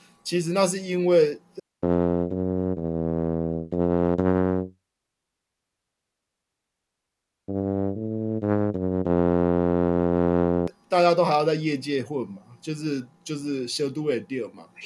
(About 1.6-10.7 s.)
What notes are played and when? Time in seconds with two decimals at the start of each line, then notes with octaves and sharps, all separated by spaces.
1.82 F2
2.31 F#2
2.77 E2
3.72 F2
4.18 F#2
7.48 G2
7.96 A2
8.42 G#2
8.74 F#2
9.05 F2